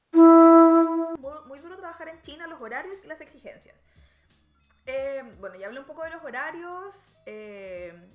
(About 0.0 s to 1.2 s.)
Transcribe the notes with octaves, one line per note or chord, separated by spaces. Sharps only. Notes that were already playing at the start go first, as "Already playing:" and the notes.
E4